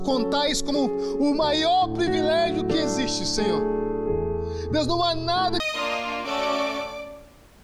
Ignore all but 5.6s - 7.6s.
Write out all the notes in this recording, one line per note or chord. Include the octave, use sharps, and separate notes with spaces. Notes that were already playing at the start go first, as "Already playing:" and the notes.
Already playing: D#5 D#6
A#3 D4 F4
A3 C#4 F#4 A4 D5 D6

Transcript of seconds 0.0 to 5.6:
contar isso como o maior privilégio que existe, Senhor. Deus, não há nada